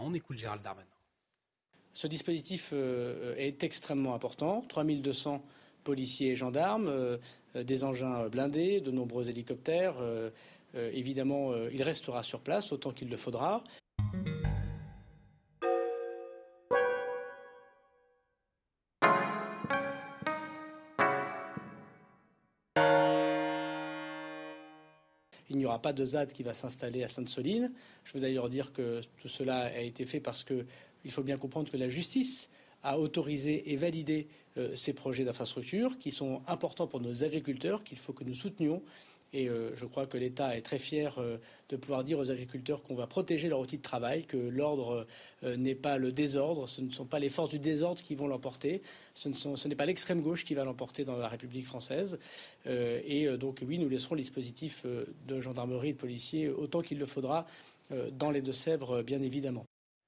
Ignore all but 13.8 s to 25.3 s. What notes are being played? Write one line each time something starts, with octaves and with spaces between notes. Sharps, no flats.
G#2
F#3
D#3
G1
F4 A#4 C5 F#5
B4 C#5 G5
C#3 E3 F#3 G#3 A3 F4
C#4 G5
D#4
C#3 G3 E4 F#4
D#3 C#5 F5 A5 A#5 F#6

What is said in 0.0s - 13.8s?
On écoute Gérald Darmanin. Ce dispositif euh, est extrêmement important. 3200 policiers et gendarmes, des engins blindés, de nombreux hélicoptères. évidemment, il restera sur place autant qu'il le faudra.